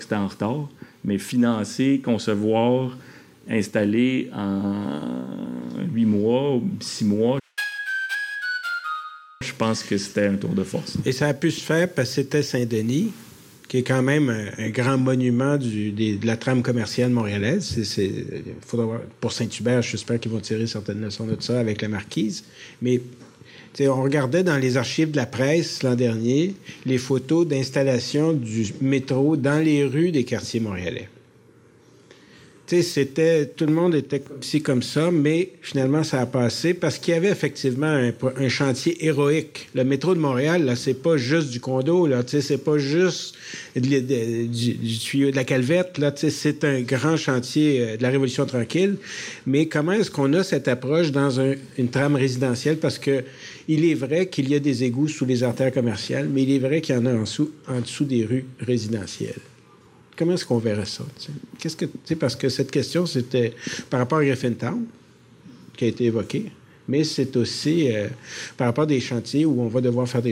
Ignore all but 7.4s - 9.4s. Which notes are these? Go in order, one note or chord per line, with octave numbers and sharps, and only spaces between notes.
G#6
G6
G6
G#6
F#6
F6
D#6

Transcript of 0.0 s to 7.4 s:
c'était en retard. Mais financer, concevoir, installé en huit mois ou six mois,